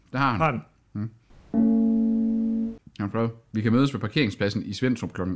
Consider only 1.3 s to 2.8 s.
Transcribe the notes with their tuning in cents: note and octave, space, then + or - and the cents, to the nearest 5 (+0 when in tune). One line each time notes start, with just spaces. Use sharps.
A3 +40 C#4 +0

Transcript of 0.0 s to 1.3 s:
Det har han. Har han? Han